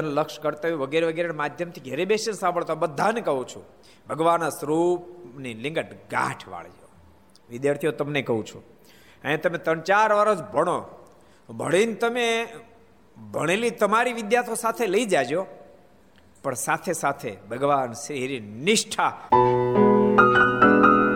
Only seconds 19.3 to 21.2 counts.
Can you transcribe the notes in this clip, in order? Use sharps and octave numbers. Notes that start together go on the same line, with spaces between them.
B2 A5 B5
G#3 B3
B2 D#6 F6
F#6
D#6 F6
G#3 B3 D4 E6 F#6
D#6 F6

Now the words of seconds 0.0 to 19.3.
લક્ષ કર્તવ્ય વગેરે વગેરે માધ્યમથી ઘેરે બેસીને સાંભળતા બધાને કહું છું. ભગવાનના સ્વરૂપની લિંગટ ગાંઠ વાળજો. વિદ્યાર્થીઓ, તમને કહું છું. અહીંયા તમે ત્રણ ચાર વર્ષ ભણો. ભણીને તમે ભણેલી તમારી વિદ્યા સાથે લઈ જાજો. પણ સાથે સાથે ભગવાન શ્રી નિષ્ઠા